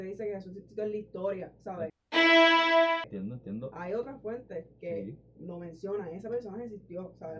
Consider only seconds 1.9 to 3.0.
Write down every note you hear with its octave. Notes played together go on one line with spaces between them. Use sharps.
E4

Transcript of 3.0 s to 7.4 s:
entiendo, entiendo. Hay otras fuentes que Sí. lo mencionan. Ese personaje existió, ¿sabes?